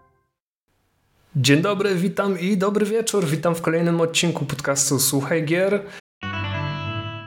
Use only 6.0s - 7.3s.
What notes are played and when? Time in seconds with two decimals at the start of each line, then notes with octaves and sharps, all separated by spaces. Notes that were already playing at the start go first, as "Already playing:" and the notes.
6.23 G2 F#4
6.33 E4
6.38 G1
6.44 D4
6.54 D3 E4
6.70 G1
6.87 A2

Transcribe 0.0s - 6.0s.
Dzień dobry, witam i dobry wieczór. Witam w kolejnym odcinku podcastu Słuchaj Gier,